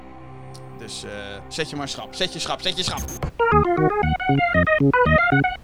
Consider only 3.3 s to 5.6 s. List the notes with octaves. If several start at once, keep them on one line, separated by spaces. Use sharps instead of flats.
A#4
D#2 G#4
F4
D#3 F#4
G#4
D#2 F#5
F#5
C#3
F5
F2 D#5
D#5
C#3
B4
D#2 D#5
F5
C#3 F#5
F#5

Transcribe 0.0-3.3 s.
Dus eh, zet je maar schrap. Zet je schrap, zet je schrap.